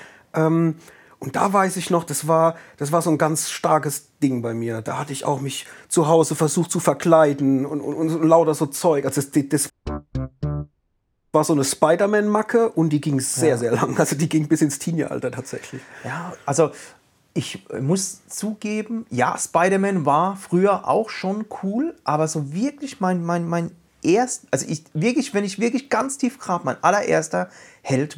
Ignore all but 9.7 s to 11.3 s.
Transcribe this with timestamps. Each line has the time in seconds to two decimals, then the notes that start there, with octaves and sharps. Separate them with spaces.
9.87 D2 D3
10.15 C2 C3
10.43 D2 D3